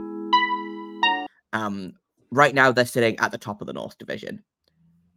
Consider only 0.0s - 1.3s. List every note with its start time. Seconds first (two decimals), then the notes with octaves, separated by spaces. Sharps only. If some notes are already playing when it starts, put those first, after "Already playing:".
Already playing: G#3 B3 E4 G#4
0.33 B5
1.02 D4 F4 A4 C#5 F#5 A#5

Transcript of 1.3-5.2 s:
Um, right now they're sitting at the top of the North Division.